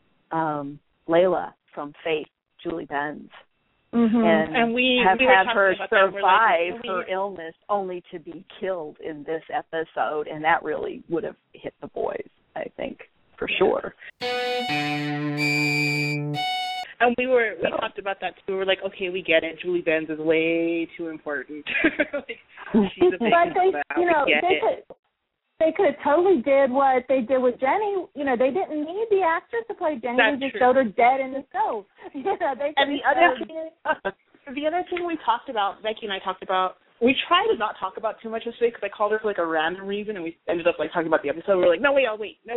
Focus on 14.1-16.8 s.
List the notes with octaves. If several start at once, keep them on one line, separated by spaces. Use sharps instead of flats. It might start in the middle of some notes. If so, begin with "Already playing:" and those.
B3 F#5
D3
D7 D#7
F#5